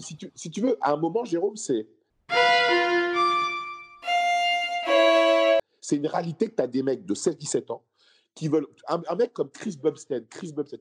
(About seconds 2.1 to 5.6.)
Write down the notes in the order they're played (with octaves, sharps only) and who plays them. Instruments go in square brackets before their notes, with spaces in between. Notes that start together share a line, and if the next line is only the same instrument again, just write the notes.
[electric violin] B4 F5
F4
D6
[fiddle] F5
E4 C#5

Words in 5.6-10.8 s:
c'est une réalité que tu as des mecs de 16-17 ans qui veulent. Un, un mec comme Chris Bumstead. Chris Bumstead.